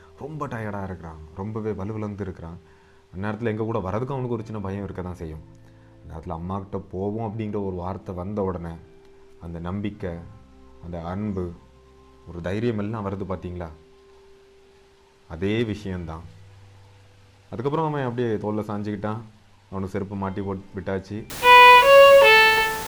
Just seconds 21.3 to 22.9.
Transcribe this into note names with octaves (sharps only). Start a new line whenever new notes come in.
B4
C#5
A4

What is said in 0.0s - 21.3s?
ரொம்ப டயர்டாக இருக்கிறான். ரொம்பவே வலுவிழந்து இருக்கிறான். அந்நேரத்தில் எங்கள் கூட வரதுக்கும் அவனுக்கு ஒரு சின்ன பயம் இருக்க தான் செய்யும். நேரத்தில் அம்மாக்கிட்ட போவோம் அப்படிங்கிற ஒரு வார்த்தை வந்த உடனே அந்த நம்பிக்கை அந்த அன்பு ஒரு தைரியம் எல்லாம் வருது பார்த்தீங்களா அதே விஷயந்தான் அதுக்கப்புறம் அவன் அப்படியே தோலை சாஞ்சிக்கிட்டான். அவனுக்கு செருப்பு மாட்டி போட்டு விட்டாச்சு.